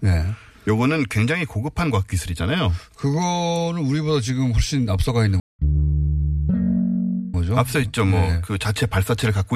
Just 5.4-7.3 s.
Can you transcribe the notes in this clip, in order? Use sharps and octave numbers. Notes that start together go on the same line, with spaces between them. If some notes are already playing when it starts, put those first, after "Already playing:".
D2
F#3 A#3